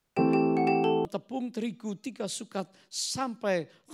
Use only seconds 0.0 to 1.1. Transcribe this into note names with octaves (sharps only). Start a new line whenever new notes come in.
E3 A3 C4 G4 G5
G4 G5
F#5
G4 G5
A4 A5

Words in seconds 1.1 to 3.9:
tepung terigu tiga sukat sampai